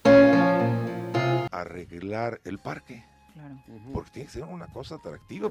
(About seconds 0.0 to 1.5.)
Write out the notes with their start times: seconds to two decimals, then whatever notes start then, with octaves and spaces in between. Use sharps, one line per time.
0.05 A#2 C#4 F4
0.33 F3
0.60 A#2
0.87 F3
1.14 C3 F4 G#4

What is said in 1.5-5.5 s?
arreglar el parque, Claro. Porque tiene que ser una cosa atractiva